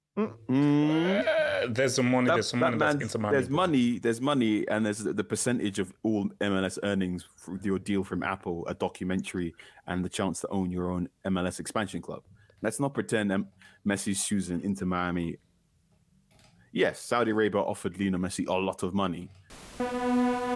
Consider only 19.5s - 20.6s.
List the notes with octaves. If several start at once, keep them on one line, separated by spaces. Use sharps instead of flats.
B3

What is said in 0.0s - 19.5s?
mm. There's some money. That- there's some that money that's Miami. There's money. There's money, and there's the percentage of all MLS earnings through your deal from Apple, a documentary, and the chance to own your own MLS expansion club. Let's not pretend um, Messi's choosing Inter Miami. Yes, Saudi Arabia offered Lionel Messi a lot of money,